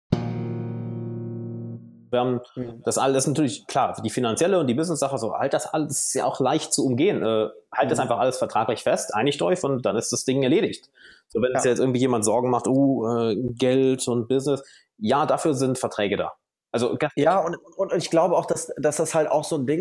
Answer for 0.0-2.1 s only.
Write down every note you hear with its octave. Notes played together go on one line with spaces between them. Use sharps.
A#2 D#3 F3 F#3